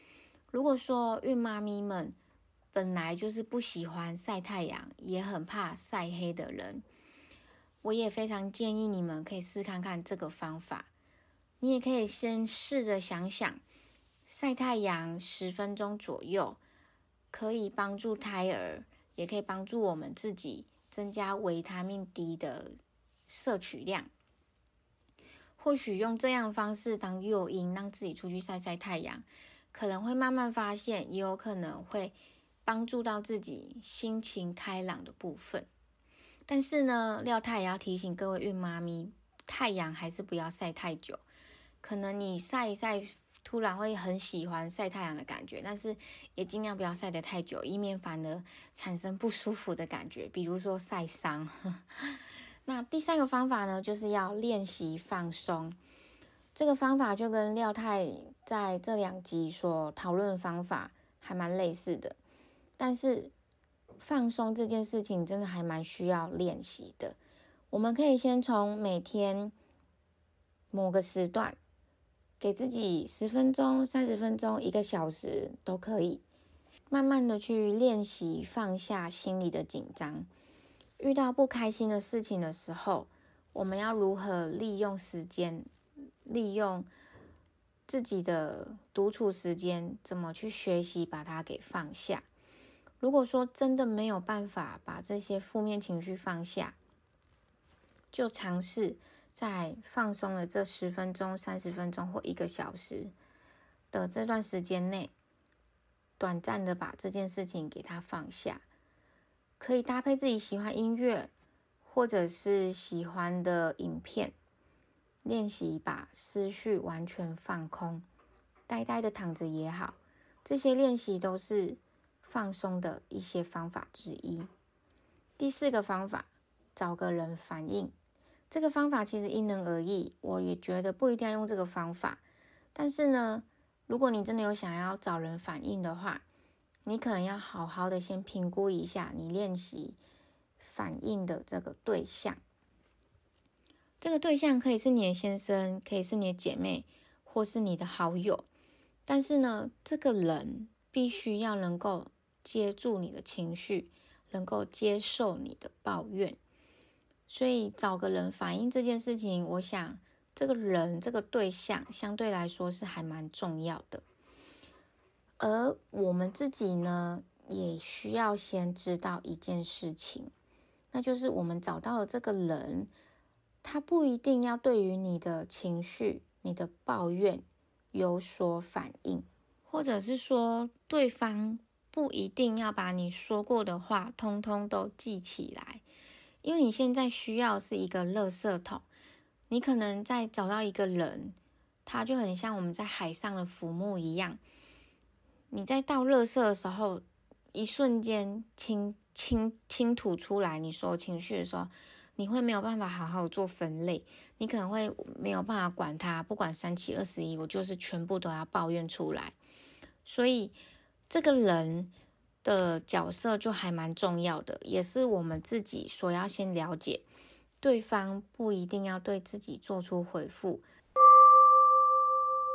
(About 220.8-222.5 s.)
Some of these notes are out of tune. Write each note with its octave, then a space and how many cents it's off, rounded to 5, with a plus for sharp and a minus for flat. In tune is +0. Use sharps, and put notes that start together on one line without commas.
C5 +0 D6 +0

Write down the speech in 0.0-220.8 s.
如果说孕妈咪们本来就是不喜欢晒太阳，也很怕晒黑的人，我也非常建议你们可以试看看这个方法。你也可以先试着想想。晒太阳十分钟左右，可以帮助胎儿，也可以帮助我们自己增加维他命 D 的 摄取量。或许用这样方式当诱因，让自己出去晒晒太阳，可能会慢慢发现，也有可能会帮助到自己心情开朗的部分。但是呢，廖太也要提醒各位孕妈咪，太阳还是不要晒太久，可能你晒一晒。突然会很喜欢晒太阳的感觉，但是也尽量不要晒得太久，以免反而产生不舒服的感觉，比如说晒伤。那第三个方法呢，就是要练习放松。这个方法就跟廖太在这两集所讨论方法还蛮类似的，但是放松这件事情真的还蛮需要练习的。我们可以先从每天某个时段。给自己十分钟、三十分钟、一个小时都可以，慢慢的去练习放下心里的紧张。遇到不开心的事情的时候，我们要如何利用时间，利用自己的独处时间，怎么去学习把它给放下？如果说真的没有办法把这些负面情绪放下，就尝试。在放松了这十分钟、三十分钟或一个小时的这段时间内，短暂的把这件事情给它放下，可以搭配自己喜欢音乐或者是喜欢的影片，练习把思绪完全放空，呆呆的躺着也好，这些练习都是放松的一些方法之一。第四个方法，找个人反应。这个方法其实因人而异，我也觉得不一定要用这个方法。但是呢，如果你真的有想要找人反映的话，你可能要好好的先评估一下你练习反应的这个对象。这个对象可以是你的先生，可以是你的姐妹，或是你的好友。但是呢，这个人必须要能够接住你的情绪，能够接受你的抱怨。所以找个人反映这件事情，我想这个人这个对象相对来说是还蛮重要的。而我们自己呢，也需要先知道一件事情，那就是我们找到的这个人，他不一定要对于你的情绪、你的抱怨有所反应，或者是说对方不一定要把你说过的话通通都记起来。因为你现在需要是一个垃圾桶，你可能在找到一个人，他就很像我们在海上的浮木一样。你在倒垃圾的时候，一瞬间倾倾倾吐出来你所有情绪的时候，你会没有办法好好做分类，你可能会没有办法管它，不管三七二十一，我就是全部都要抱怨出来。所以这个人。的角色就还蛮重要的，也是我们自己所要先了解。对方不一定要对自己做出回复，